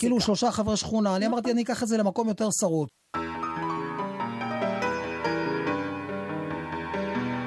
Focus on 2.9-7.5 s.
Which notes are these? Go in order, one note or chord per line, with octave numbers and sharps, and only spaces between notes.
E2 E6
E2
D#6
E3
B5
C#6
C#3
G3 B5
A#2 A#5
A#2 G5
D#5
G3 E5
E2 B4
E2
E3 A#4
C#3
G2 B4
G2
G3
D#3
E2
E2
G3
B2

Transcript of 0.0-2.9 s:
כאילו שלושה חברי שכונה. אני אמרתי, אני אקח את זה למקום יותר שרוט.